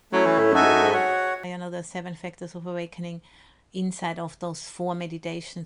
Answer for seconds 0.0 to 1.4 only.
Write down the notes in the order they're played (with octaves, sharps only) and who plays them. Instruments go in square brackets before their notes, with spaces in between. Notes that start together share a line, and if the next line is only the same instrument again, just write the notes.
[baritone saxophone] F#3 [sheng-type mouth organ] A3 C#4 E4
[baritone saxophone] E3
A2
[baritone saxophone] F#2 [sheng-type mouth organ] D#4 F#4 A4 E5 G#5
[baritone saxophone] G#2
F#2
G#2
[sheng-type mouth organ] F#4 C#5 F#5